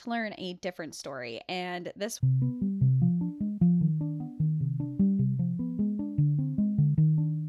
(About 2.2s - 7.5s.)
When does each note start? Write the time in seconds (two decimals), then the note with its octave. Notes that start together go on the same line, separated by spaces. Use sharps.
2.23 C3
2.42 B3
2.61 G3
2.81 C3
3.02 F3
3.21 D4
3.40 G#3
3.61 F3
3.81 D#3
4.01 D4
4.20 B3
4.40 D#3
4.60 C3
4.80 D4
4.99 G3
5.19 C3
5.39 F3
5.59 B3
5.79 G#3
5.99 D4
6.18 D3
6.39 C4
6.58 G#3
6.78 D3
6.98 D#3
7.18 D4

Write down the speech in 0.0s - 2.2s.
to learn a different story. And this